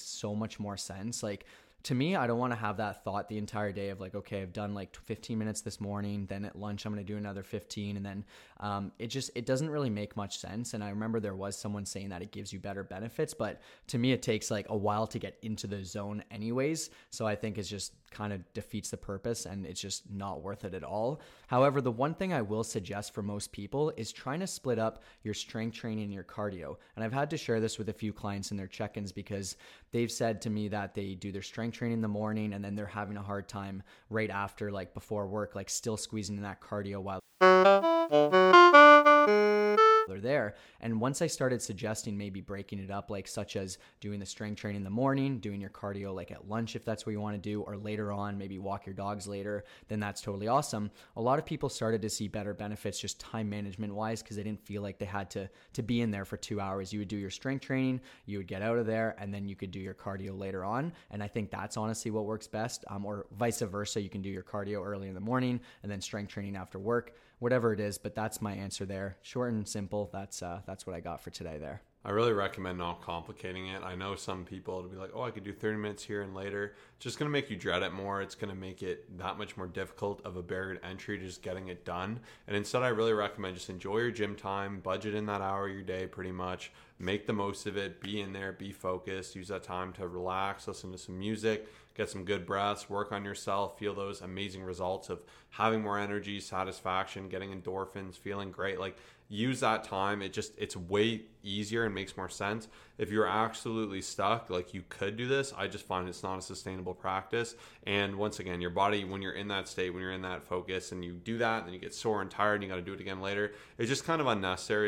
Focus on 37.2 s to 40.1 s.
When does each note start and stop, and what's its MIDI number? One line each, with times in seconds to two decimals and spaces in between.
37.41 37.61 54
37.64 37.76 55
37.82 38.04 64
38.12 38.26 50
38.32 38.49 54
38.53 38.68 65
38.73 38.97 62
39.06 39.26 62
39.27 39.73 56
39.77 40.01 69